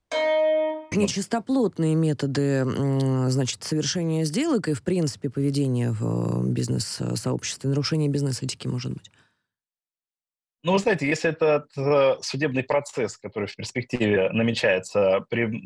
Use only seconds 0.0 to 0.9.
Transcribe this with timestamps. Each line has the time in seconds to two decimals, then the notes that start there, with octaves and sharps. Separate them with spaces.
0.12 D#4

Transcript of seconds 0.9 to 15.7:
как нечистоплотные методы значит, совершения сделок и, в принципе, поведения в бизнес-сообществе, нарушение бизнес-этики, может быть? Ну, вы знаете, если этот э, судебный процесс, который в перспективе намечается, при,